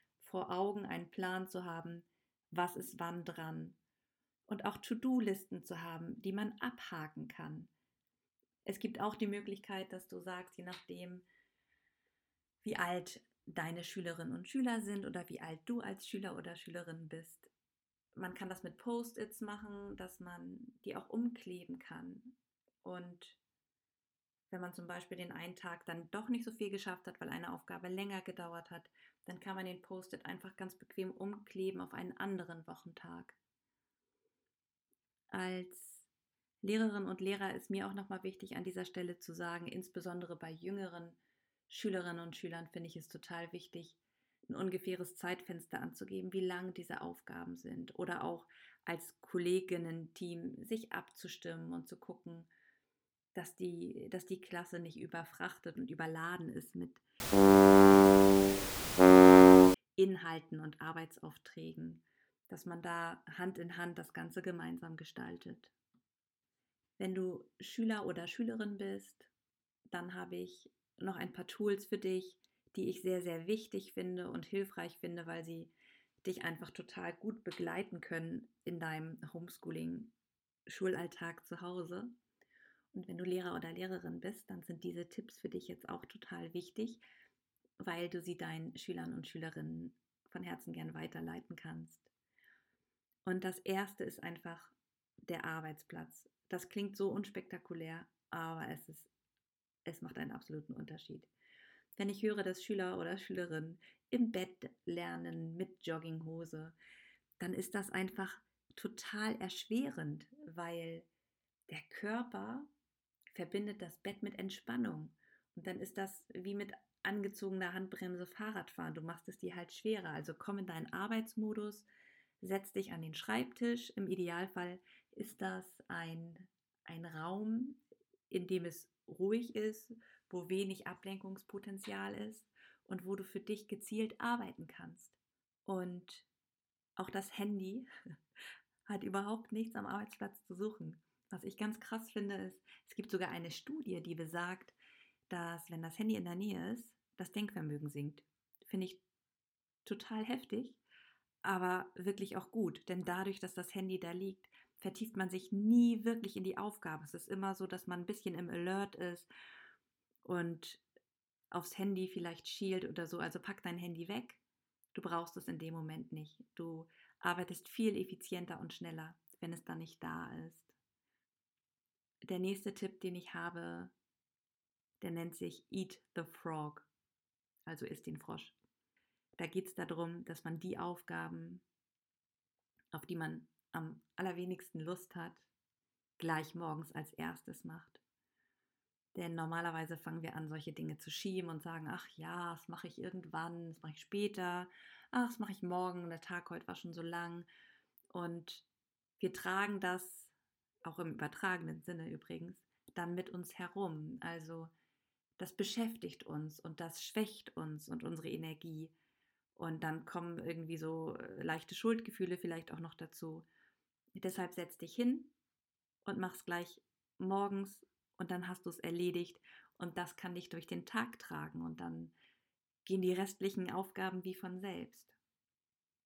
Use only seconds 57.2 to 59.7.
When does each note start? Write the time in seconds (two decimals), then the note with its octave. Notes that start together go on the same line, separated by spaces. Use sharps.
57.34 G2
58.99 F#2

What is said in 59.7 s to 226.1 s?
Inhalten und Arbeitsaufträgen, dass man da Hand in Hand das Ganze gemeinsam gestaltet. Wenn du Schüler oder Schülerin bist, dann habe ich noch ein paar Tools für dich, die ich sehr, sehr wichtig finde und hilfreich finde, weil sie dich einfach total gut begleiten können in deinem Homeschooling-Schulalltag zu Hause. Und wenn du Lehrer oder Lehrerin bist, dann sind diese Tipps für dich jetzt auch total wichtig, weil du sie deinen Schülern und Schülerinnen von Herzen gern weiterleiten kannst. Und das erste ist einfach der Arbeitsplatz. Das klingt so unspektakulär, aber es ist, es macht einen absoluten Unterschied. Wenn ich höre, dass Schüler oder Schülerinnen im Bett lernen mit Jogginghose, dann ist das einfach total erschwerend, weil der Körper verbindet das Bett mit Entspannung. Und dann ist das wie mit angezogener Handbremse Fahrradfahren. Du machst es dir halt schwerer. Also komm in deinen Arbeitsmodus, setz dich an den Schreibtisch. Im Idealfall ist das ein, ein Raum, in dem es ruhig ist, wo wenig Ablenkungspotenzial ist und wo du für dich gezielt arbeiten kannst. Und auch das Handy hat überhaupt nichts am Arbeitsplatz zu suchen. Was ich ganz krass finde, ist, es gibt sogar eine Studie, die besagt, dass wenn das Handy in der Nähe ist, das Denkvermögen sinkt. Finde ich total heftig, aber wirklich auch gut, denn dadurch, dass das Handy da liegt, vertieft man sich nie wirklich in die Aufgabe. Es ist immer so, dass man ein bisschen im Alert ist und aufs Handy vielleicht schielt oder so. Also pack dein Handy weg. Du brauchst es in dem Moment nicht. Du arbeitest viel effizienter und schneller, wenn es dann nicht da ist. Der nächste Tipp, den ich habe, der nennt sich Eat the Frog, also isst den Frosch. Da geht es darum, dass man die Aufgaben, auf die man am allerwenigsten Lust hat, gleich morgens als erstes macht. Denn normalerweise fangen wir an, solche Dinge zu schieben und sagen, ach ja, das mache ich irgendwann, das mache ich später, ach, das mache ich morgen, der Tag heute war schon so lang. Und wir tragen das, auch im übertragenen Sinne übrigens, dann mit uns herum. Also das beschäftigt uns und das schwächt uns und unsere Energie. Und dann kommen irgendwie so äh, leichte Schuldgefühle vielleicht auch noch dazu. Deshalb setz dich hin und mach's gleich morgens und dann hast du es erledigt. Und das kann dich durch den Tag tragen. Und dann gehen die restlichen Aufgaben wie von selbst.